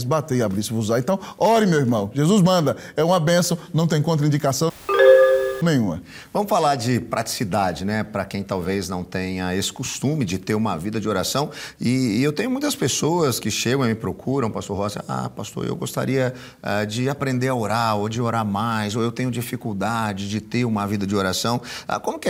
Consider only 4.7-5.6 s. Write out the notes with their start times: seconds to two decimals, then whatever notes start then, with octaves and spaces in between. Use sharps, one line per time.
4.89 G4
4.94 A#4
4.99 C5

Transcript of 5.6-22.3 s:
nenhuma. Vamos falar de praticidade, né? Para quem talvez não tenha esse costume de ter uma vida de oração. E, e eu tenho muitas pessoas que chegam e me procuram, Pastor Rossi, ah, pastor, eu gostaria uh, de aprender a orar, ou de orar mais, ou eu tenho dificuldade dificuldade de ter uma vida de oração, ah, como que